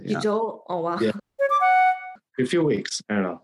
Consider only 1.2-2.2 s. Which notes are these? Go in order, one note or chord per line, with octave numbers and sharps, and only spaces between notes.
C#5
D6
F#5